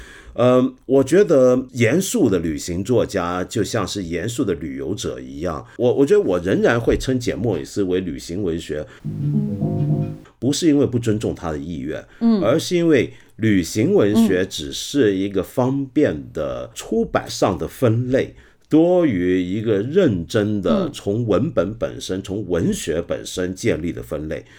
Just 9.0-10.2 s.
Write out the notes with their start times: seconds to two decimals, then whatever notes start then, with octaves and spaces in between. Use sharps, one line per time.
9.04 G#1
9.20 D3
9.33 G#3
9.48 G2
9.61 G#1
9.76 D3
9.89 G#1